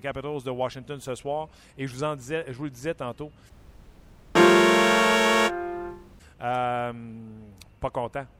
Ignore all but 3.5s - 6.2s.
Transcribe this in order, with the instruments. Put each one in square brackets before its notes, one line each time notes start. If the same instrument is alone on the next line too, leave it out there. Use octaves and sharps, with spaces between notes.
[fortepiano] F3 G3 F4 [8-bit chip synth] A3 A#4 C#5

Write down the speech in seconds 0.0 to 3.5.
Capitals de Washington ce soir. Et je vous en disais, je vous le disais tantôt,